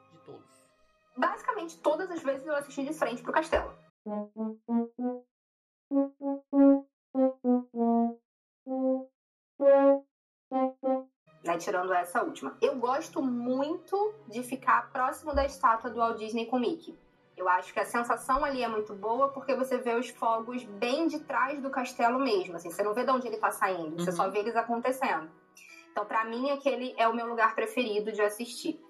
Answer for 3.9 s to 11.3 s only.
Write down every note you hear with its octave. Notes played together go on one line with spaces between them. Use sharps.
G#3
A3
A#3
B3
C#4
C#4
C#4
C4
B3
A#3
C4
C#4
C4
C4